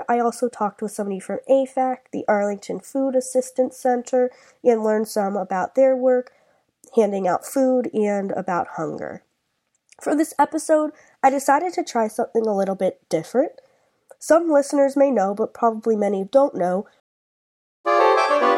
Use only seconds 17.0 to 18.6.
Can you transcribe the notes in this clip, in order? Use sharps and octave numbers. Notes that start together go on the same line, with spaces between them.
F4 G#4 D5
G4 A4 C5 C#5
E5 G5 G#5 D6
D4 C#5 D5
B3 D4 F4 G4 B4 C#5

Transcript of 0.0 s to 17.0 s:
I also talked with somebody from AFAC, the Arlington Food Assistance Center, and learned some about their work handing out food and about hunger. For this episode, I decided to try something a little bit different. Some listeners may know, but probably many don't know,